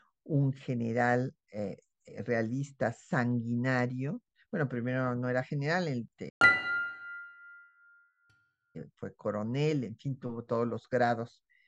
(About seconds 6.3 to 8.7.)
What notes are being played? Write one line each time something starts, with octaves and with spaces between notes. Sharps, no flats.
F6 B6